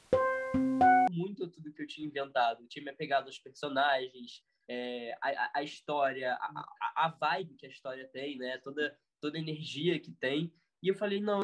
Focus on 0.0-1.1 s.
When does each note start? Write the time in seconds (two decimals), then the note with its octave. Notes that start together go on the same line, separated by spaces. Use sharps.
0.13 C5
0.54 C4
0.81 F#5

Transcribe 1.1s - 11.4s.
muito a tudo que eu tinha inventado. Eu tinha me apegado aos personagens, é, a, a, história, a, a, vibe que a história tem, né? Toda, toda a energia que tem. E eu falei, não, eu